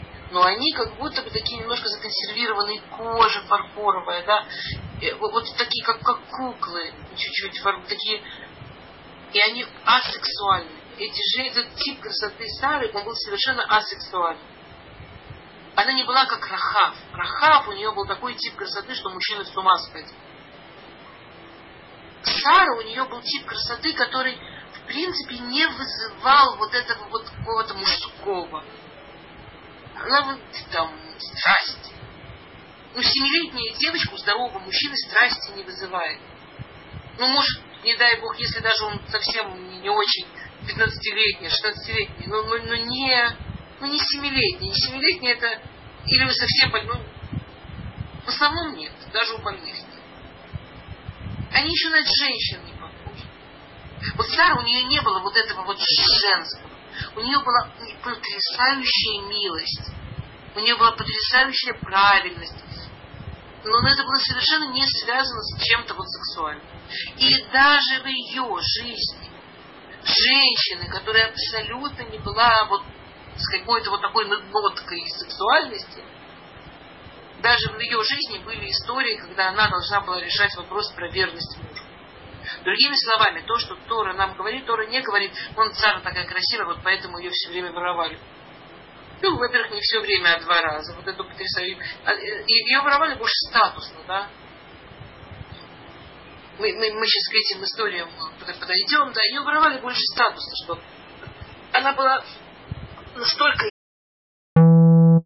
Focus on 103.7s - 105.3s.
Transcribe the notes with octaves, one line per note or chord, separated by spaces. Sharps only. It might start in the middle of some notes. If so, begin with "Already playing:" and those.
E3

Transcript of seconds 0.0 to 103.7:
но они как будто бы такие немножко законсервированные, кожа фарфоровая, да, вот, такие как, как куклы, чуть-чуть такие, и они асексуальны. Эти же, этот тип красоты Сары, он был совершенно асексуальный. Она не была как Рахав. Рахав, у нее был такой тип красоты, что мужчины с ума сходят. Сара, у нее был тип красоты, который, в принципе, не вызывал вот этого вот какого-то мужского она вот там страсть. Ну, семилетняя девочка у здорового мужчины страсти не вызывает. Ну, может, не дай бог, если даже он совсем не очень 15-летний, 16-летний, но, но, но не, ну, не семилетний. Не семилетний это или вы совсем больной. Ну, в основном нет, даже у больных. Они еще на женщин не похожи. Вот Сара, у нее не было вот этого вот женского. У нее была потрясающая милость. У нее была потрясающая правильность. но это было совершенно не связано с чем-то вот сексуальным. И даже в ее жизни женщины, которая абсолютно не была вот с какой-то вот такой ноткой сексуальности, даже в ее жизни были истории, когда она должна была решать вопрос про верность мужу. Другими словами, то, что Тора нам говорит, Тора не говорит, он царь такая красивая, вот поэтому ее все время воровали. Ну, во-первых, не все время, а два раза. Вот это потрясающе. А, ее воровали больше статусно, да? Мы, мы, мы сейчас к этим историям подойдем, да, ее воровали больше статусно, что она была настолько